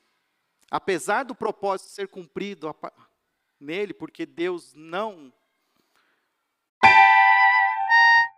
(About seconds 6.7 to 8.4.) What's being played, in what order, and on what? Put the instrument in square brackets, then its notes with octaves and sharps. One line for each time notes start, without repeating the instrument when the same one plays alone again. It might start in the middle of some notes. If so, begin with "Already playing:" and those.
[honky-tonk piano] G5 A5 D7 [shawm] B5
[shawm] A#5